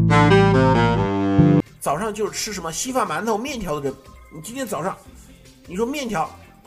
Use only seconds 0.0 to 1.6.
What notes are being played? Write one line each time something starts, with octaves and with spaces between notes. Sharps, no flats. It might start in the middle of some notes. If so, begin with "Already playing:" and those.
Already playing: A1 A2 E3
D3
G3
C3
A#2
G2
D3 F3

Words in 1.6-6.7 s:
早上就是吃什么稀饭、馒头、面条的人，你今天早上你说面条